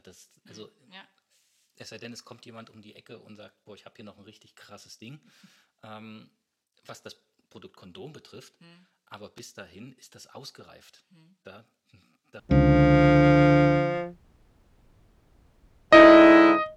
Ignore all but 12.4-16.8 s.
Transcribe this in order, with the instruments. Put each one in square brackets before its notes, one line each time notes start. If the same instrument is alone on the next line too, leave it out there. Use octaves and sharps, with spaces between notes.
[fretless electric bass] C#2 [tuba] D3 [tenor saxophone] F3
[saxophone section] G#2 D3 E4 [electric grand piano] D#5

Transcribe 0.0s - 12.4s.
hat. Das, also, ja. Es sei denn, es kommt jemand um die Ecke und sagt, boah, ich habe hier noch ein richtig krasses Ding, ähm, was das Produkt Kondom betrifft. Hm. Aber bis dahin ist das ausgereift. Hm. Da, da,